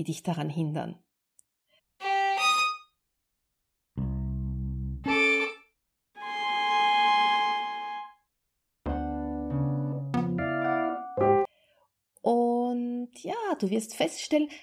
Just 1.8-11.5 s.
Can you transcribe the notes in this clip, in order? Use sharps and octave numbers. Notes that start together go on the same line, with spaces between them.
G4
D#6
C2
C#4 A4 D6
G#5 C6
D2 B3 D4 C5 F#5
C#3
F2 F3 B3
E4 D5 F5
F#5 D6
G#2 G4 C5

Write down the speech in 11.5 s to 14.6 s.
Und ja, du wirst feststellen,